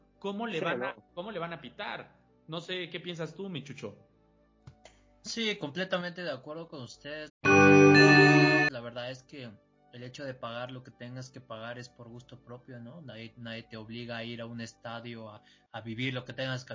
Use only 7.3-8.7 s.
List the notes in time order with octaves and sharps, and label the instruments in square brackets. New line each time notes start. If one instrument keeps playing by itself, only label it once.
[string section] G2 [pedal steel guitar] D3 C#6 F#6 [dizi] G4 [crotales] D#7
[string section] D#4 F#4 [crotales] A6 E7